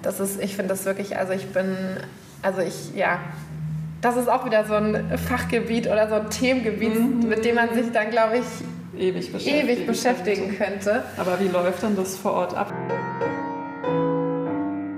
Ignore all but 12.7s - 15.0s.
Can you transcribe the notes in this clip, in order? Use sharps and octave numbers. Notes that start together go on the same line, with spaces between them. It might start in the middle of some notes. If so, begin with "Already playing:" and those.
Already playing: C2 C3 F3
A#4
F#2 D#3 A#4
E2 C#3 E3 B4
G2 D#3